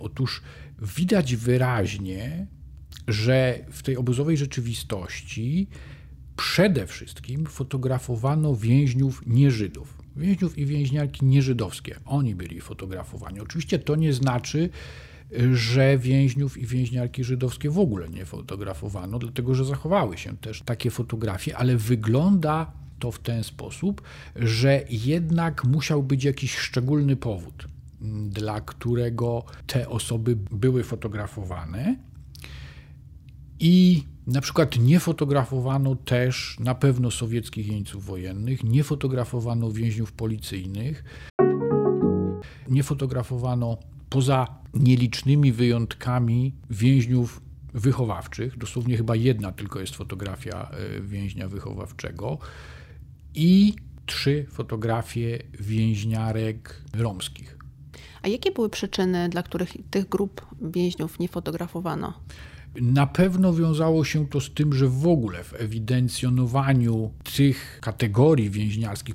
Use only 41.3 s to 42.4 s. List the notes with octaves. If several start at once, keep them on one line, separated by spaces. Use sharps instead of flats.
C#3 G#3 F#4
A#4
C#3 G#3 G#4
F#4
F#2 D#3 F#3 A#3 G#4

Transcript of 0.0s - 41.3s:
Otóż widać wyraźnie, że w tej obozowej rzeczywistości przede wszystkim fotografowano więźniów nieżydów. Więźniów i więźniarki nieżydowskie. Oni byli fotografowani. Oczywiście to nie znaczy, że więźniów i więźniarki żydowskie w ogóle nie fotografowano, dlatego że zachowały się też takie fotografie, ale wygląda to w ten sposób, że jednak musiał być jakiś szczególny powód, dla którego te osoby były fotografowane. I na przykład nie fotografowano też na pewno sowieckich jeńców wojennych, nie fotografowano więźniów policyjnych,